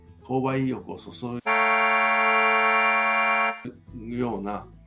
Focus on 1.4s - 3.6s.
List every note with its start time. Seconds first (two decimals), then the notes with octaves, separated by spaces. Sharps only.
1.46 A3 A4 C#5 F5 G5 A#5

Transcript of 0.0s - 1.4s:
購買意欲を注